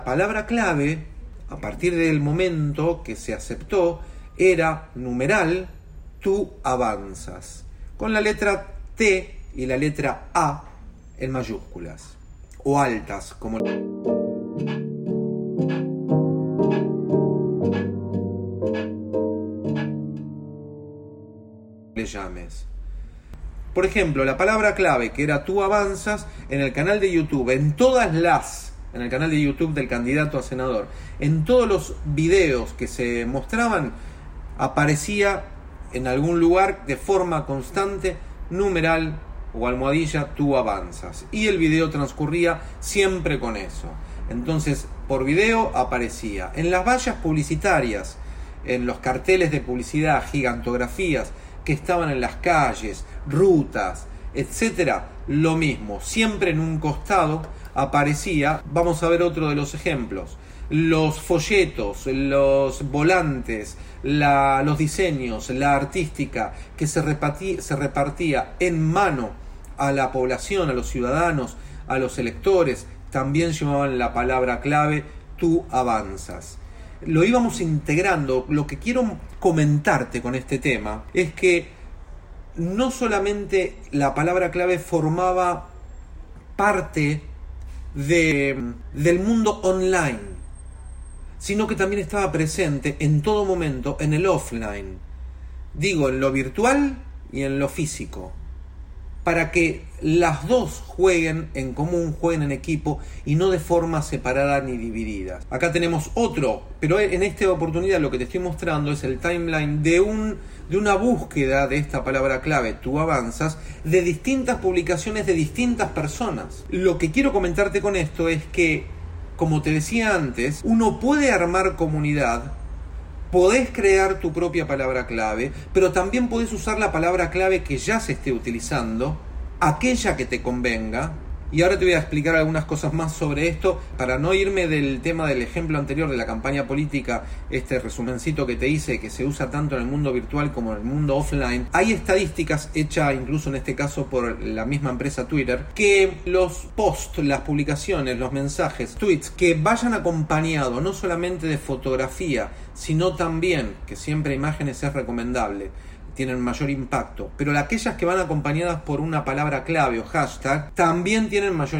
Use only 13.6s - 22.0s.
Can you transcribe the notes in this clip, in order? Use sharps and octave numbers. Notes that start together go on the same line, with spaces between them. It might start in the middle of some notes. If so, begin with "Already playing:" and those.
Already playing: G3 A#3 D#4 A4 D5
G3 A#3 D#4 A4 D5
D3 F#3 A3
D3 F#3 A3
D#3 F#3 C4
D#3 F#3 C4
D3 F#3 A3 D#4 G4
D3 F#3 A3 D#4 G4
G2 F#3 A#3
G2 F#3 A#3
A3 D#4 A4 C5
A3 D#4 A4 C5
D3 A3 D#4